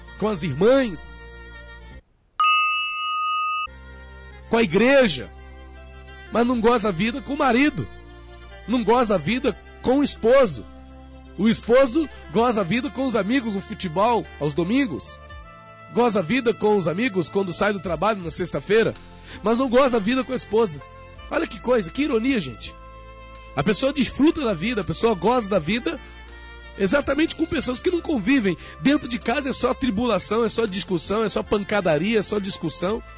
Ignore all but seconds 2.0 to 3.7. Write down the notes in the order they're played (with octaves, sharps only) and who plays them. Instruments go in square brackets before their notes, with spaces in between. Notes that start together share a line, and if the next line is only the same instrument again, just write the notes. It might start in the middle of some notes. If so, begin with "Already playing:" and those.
[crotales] D#6 E7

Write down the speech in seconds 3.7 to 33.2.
com a igreja, mas não goza a vida com o marido não goza a vida com o esposo. O esposo goza a vida com os amigos no futebol aos domingos. Goza a vida com os amigos quando sai do trabalho na sexta-feira. Mas não goza a vida com a esposa. Olha que coisa, que ironia, gente. A pessoa desfruta da vida, a pessoa goza da vida exatamente com pessoas que não convivem. Dentro de casa é só tribulação, é só discussão, é só pancadaria, é só discussão,